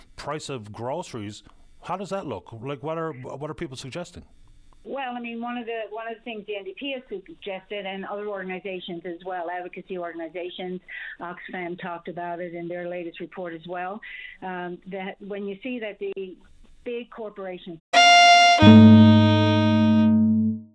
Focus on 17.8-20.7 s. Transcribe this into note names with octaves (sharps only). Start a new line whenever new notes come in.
F5
G#2 A3 D#4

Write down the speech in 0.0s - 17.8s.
price of groceries, how does that look? Like, what are what are people suggesting? Well, I mean, one of the one of the things the NDP has suggested, and other organisations as well, advocacy organisations, Oxfam talked about it in their latest report as well. Um, that when you see that the big corporations